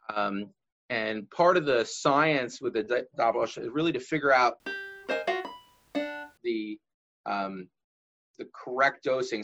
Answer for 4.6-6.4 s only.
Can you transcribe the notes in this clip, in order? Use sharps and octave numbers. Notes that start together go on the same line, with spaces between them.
G4
A#4 C5 D#5 G#5
F4 F#4 F5
B5
D4 F#5